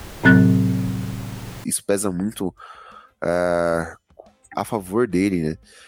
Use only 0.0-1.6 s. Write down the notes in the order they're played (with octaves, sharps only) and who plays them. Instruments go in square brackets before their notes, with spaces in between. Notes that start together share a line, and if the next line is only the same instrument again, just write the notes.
[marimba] A2 C3 F#3 C4 F#6 A6